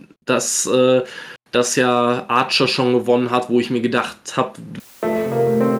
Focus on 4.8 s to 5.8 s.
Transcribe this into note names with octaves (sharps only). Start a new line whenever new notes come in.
F3 A3
C3
A#3
A3
C4